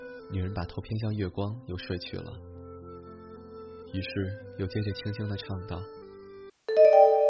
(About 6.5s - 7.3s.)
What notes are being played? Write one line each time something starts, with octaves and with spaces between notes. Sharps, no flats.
A4
D#5
D5
G5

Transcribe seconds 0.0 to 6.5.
女人把头偏向月光，又睡去了。于是又接着轻轻的唱道